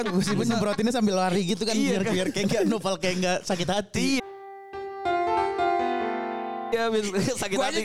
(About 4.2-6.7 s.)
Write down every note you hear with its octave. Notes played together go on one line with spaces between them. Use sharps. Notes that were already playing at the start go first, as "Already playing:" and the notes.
Already playing: G4
G4
F4
A4
G4
F4
B3
A3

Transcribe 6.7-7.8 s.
Iya, biar sakit gue aja hati.